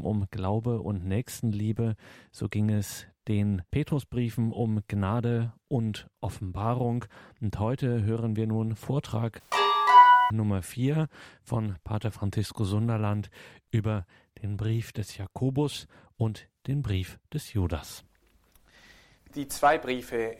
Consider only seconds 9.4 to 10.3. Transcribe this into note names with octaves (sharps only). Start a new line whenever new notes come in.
G#4 A5 A#5 D6
F#5 B5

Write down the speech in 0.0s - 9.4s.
um Glaube und Nächstenliebe, so ging es den Petrusbriefen um Gnade und Offenbarung. Und heute hören wir nun Vortrag